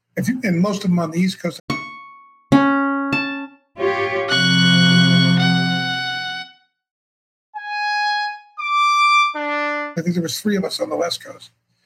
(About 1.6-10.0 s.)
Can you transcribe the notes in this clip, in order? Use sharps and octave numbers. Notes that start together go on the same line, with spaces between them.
C#6
C#4
A5
F4 G4 C#5
C3 F3 C#6 F#6
F#5
G#5
D6
D4